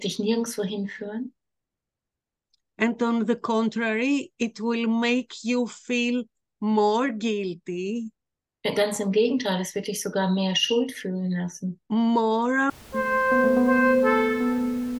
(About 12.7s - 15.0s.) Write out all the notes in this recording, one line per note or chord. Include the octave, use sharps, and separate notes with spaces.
A3 C5
B3
A3
B3
C5
A4
B3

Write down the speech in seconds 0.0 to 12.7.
dich nirgendwo hinführen. And on the contrary, it will make you feel more guilty, Ganz im Gegenteil, es wird dich sogar mehr Schuld fühlen lassen, more